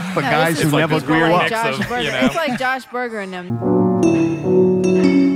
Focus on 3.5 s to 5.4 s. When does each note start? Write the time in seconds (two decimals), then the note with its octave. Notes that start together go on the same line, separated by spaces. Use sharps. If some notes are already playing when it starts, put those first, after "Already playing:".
Already playing: A#2
3.62 F#3 B3 D4
4.02 D3 E4
4.44 F#3 B3 D4 F#4
4.84 F#3 E4
5.04 C#4